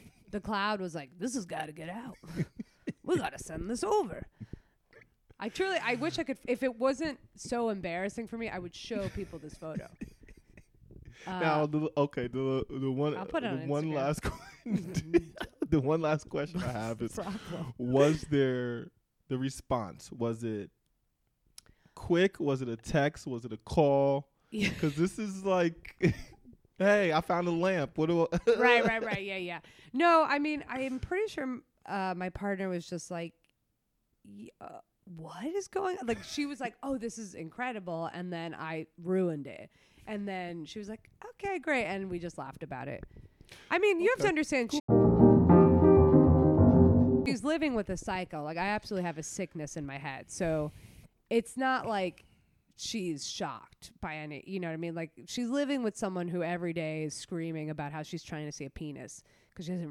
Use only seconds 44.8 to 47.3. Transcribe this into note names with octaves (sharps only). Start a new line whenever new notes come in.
A#2 G3 A#3 D#4
A#1
A#2 G3 A#3 D#4
F2
F3 D#4 G4
F2
F3 D#4 G4
D#2
D#3 C4
D#2
D#3 C4
G1
F2 C3
G1
C3